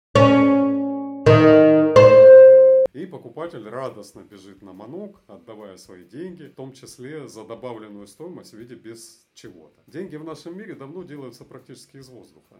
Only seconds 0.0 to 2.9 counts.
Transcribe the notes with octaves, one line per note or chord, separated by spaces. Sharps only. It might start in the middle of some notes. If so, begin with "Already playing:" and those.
C#4
D#3
C5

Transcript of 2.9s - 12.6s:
И покупатель радостно бежит на манок, отдавая свои деньги, в том числе за добавленную стоимость в виде без чего-то. Деньги в нашем мире давно делаются практически из воздуха.